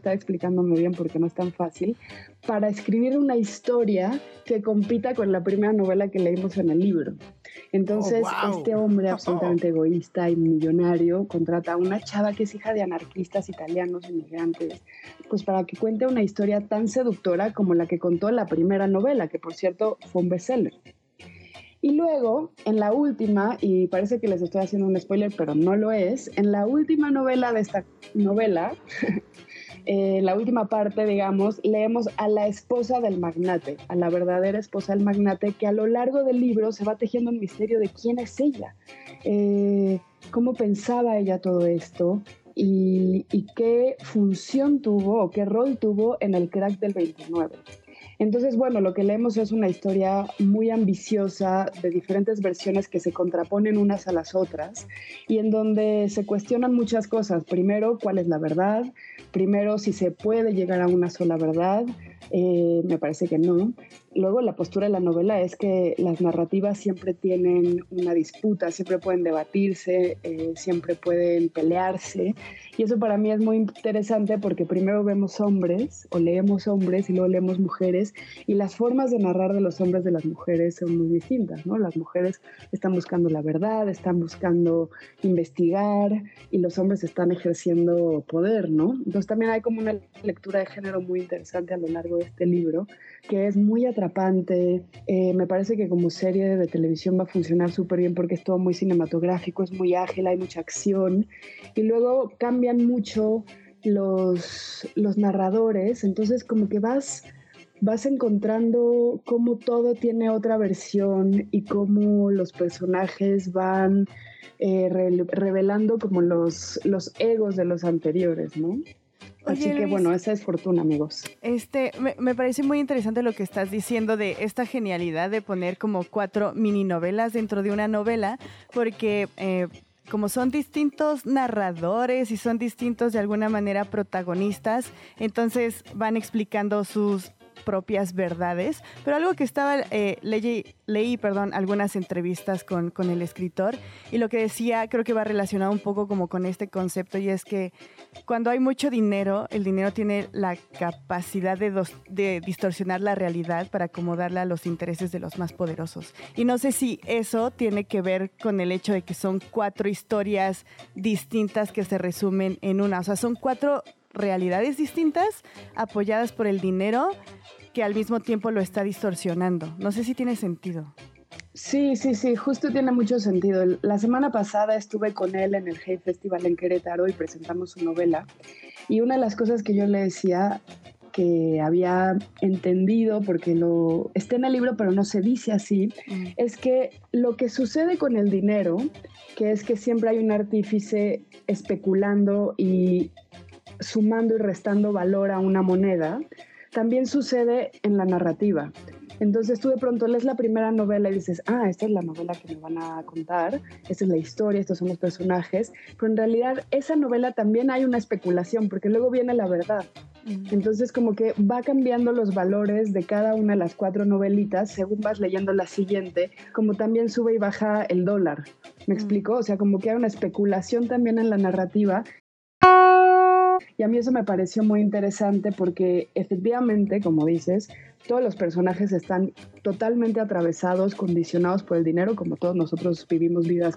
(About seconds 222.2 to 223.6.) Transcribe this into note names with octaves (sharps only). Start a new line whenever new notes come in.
F#4